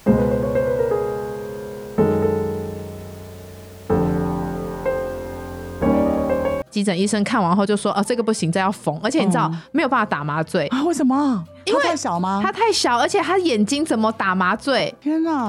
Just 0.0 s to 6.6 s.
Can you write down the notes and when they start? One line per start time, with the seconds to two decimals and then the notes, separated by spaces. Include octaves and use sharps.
0.06 C#2 B2 G#3 C5
0.18 B4
0.31 C5
0.43 C#5
0.55 C5
0.67 B4
0.79 A#4
0.91 G#4
1.98 F#2 D#3 G#3 A4
2.22 A4
3.90 F1 F2 D3 A4
4.86 C5
5.81 D#2 D#3 G3 A#3 C#4 C#5
5.93 D5
6.06 D#5
6.17 C#5
6.29 C5
6.45 C#5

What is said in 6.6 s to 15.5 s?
急诊医生看完后就说：“哦，这个不行，这要缝，而且你知道、嗯没有办法打麻醉，啊？为什么？因因为太小吗？他太小，而且他眼睛怎么打麻醉？天哪！